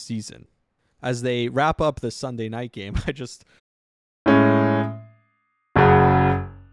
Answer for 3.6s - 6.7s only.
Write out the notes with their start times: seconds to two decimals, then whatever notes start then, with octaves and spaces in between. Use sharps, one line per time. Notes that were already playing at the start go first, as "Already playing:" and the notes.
4.26 A2 G#3 C#4
5.76 F#1 F#2 C#3 F#3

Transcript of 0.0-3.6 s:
season as they wrap up the Sunday night game, I just